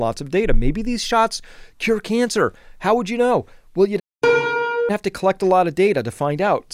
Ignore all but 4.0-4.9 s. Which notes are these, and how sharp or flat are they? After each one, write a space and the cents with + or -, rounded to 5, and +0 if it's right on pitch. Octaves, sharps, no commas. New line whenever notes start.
A#4 +25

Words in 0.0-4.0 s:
lots of data. Maybe these shots cure cancer. How would you know? Well, you'd